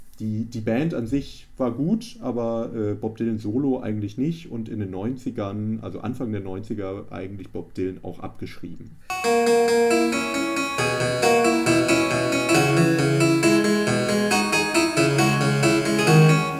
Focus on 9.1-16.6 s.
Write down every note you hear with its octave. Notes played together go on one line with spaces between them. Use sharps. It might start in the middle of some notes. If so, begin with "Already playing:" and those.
Already playing: F#4
A#3
A#3
A#3
E4
C#4
C#4
C#4
B2 G#4
B2
A#3 F#4
E4
B2 E4
C#4 E4
B2
C#4
E4
C#3 F#4
E3
C#3
E4
G#3 E4
G#3
B2
G#3
D#4 F#4
D#4 G#4
D#4 E4
C#3 E4
G#3 F#4
C#3
C#3 E4
G#3
G#4
D#3 F#4
C#4